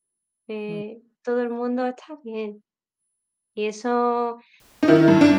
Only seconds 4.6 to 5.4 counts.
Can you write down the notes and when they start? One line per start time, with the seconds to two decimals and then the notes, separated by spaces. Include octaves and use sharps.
4.83 D#4
4.88 D#3 E4
5.08 G2
5.21 D4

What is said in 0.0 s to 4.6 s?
Mm. Todo el mundo está bien. Y eso,